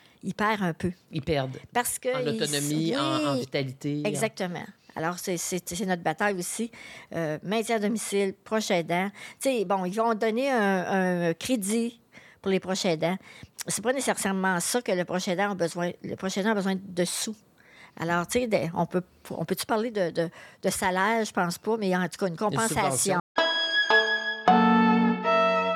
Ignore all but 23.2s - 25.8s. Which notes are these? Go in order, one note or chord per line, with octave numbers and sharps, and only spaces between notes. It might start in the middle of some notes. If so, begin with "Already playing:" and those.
E4 G#6
A3
F#3 A#3 A4 F#5
F#2 A#4 E5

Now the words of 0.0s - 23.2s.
il perd un peu. Ils perdent Parce que en il- autonomie, en, vitalité. en- Exactement. Alors, c'est- c'est c'est notre bataille aussi. Euh, maintien à domicile, proche aidant. Tu sais, bon, ils vont donner un, un crédit pour les proches aidants. C'est pas nécessairement ça que le proche aidant a besoin. Le proche aidant a besoin de sous. Alors, tu sais, on peut, on peut-tu parler de, de, de salaire? Je pense pas, mais en tout cas, une compensation.